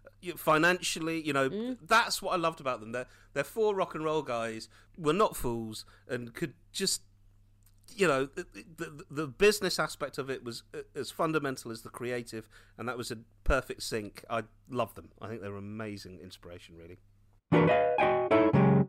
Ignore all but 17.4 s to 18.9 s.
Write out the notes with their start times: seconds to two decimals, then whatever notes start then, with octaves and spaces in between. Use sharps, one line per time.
17.52 E3 D4 F#4 G4 A#4 B4
17.67 B4 D#5 F5
17.98 F#4 D#5 G5 G#5
18.31 D#4 E4 A4 C#5 E5
18.53 C#3 F#3 G#3 G4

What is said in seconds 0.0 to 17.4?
financially, you know, Mm. that's what I loved about them. They're they're four rock and roll guys, were not fools, and could just, you know, the, the, business aspect of it was as fundamental as the creative, and that was a perfect sync. I love them. I think they're amazing inspiration, really.